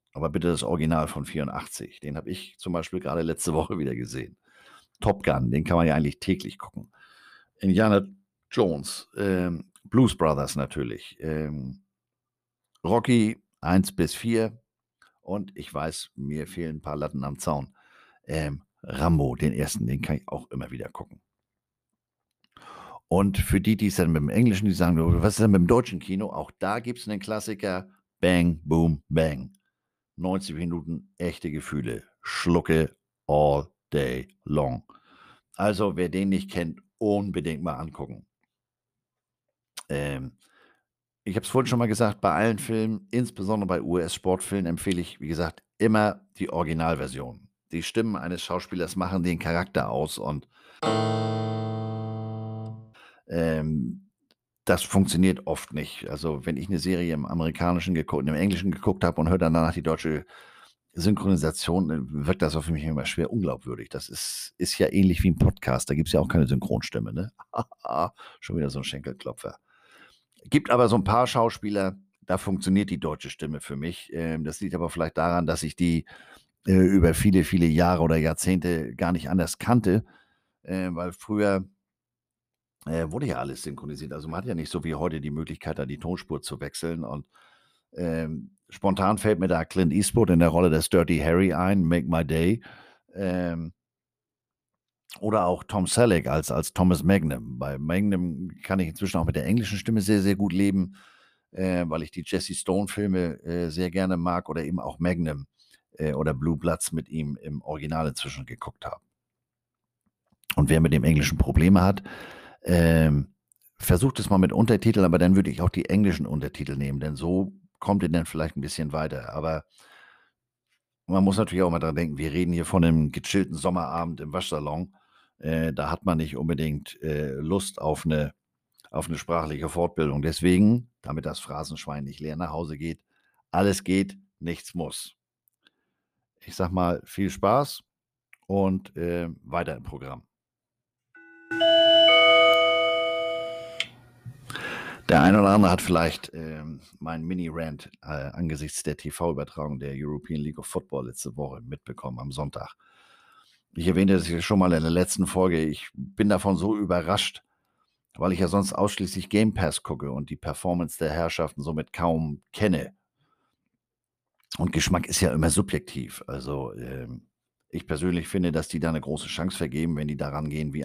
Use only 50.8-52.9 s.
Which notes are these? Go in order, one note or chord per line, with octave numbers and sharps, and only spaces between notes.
A2 D#3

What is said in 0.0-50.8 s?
Aber bitte das Original von 84. Den habe ich zum Beispiel gerade letzte Woche wieder gesehen. Top Gun, den kann man ja eigentlich täglich gucken. Indiana Jones, ähm, Blues Brothers natürlich. Ähm, Rocky 1 bis 4. Und ich weiß, mir fehlen ein paar Latten am Zaun. Ähm, Rambo, den ersten, den kann ich auch immer wieder gucken. Und für die, die es dann mit dem Englischen, die sagen, was ist denn mit dem deutschen Kino? Auch da gibt es einen Klassiker, Bang, Boom, Bang. 90 Minuten echte Gefühle. Schlucke all day long. Also, wer den nicht kennt, unbedingt mal angucken. Ähm, ich habe es vorhin schon mal gesagt, bei allen Filmen, insbesondere bei US-Sportfilmen, empfehle ich, wie gesagt, immer die Originalversion. Die Stimmen eines Schauspielers machen den Charakter aus und